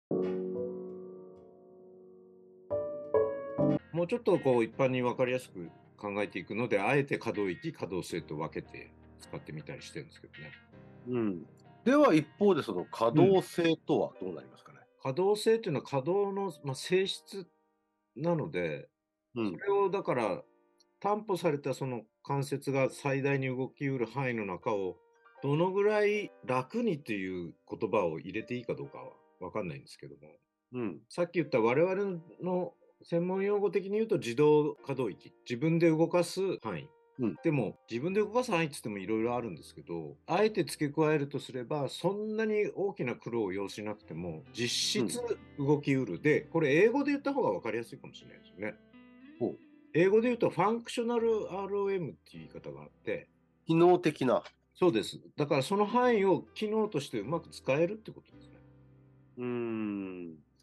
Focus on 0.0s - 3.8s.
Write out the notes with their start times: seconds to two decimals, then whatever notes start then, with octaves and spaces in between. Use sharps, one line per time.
0.11 F#3 A#3 C#4
0.55 B4
2.71 D5
3.14 C#5
3.58 D3 G3 C4 D#4 D5